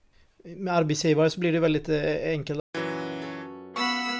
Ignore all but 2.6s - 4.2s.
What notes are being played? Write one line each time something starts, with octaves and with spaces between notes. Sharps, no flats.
F#2 A#2 E3 F#3 B4
C#4 A4
B3 F5 F#5 A5 B5 C#6 E6